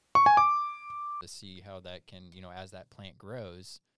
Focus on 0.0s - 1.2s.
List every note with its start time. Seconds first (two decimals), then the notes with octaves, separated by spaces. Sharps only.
0.15 C#6
0.26 G#5
0.37 D6